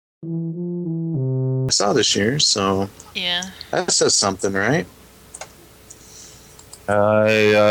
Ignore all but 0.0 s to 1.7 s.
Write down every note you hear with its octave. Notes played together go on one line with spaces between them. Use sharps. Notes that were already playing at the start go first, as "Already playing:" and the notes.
E3
F3
E3
C3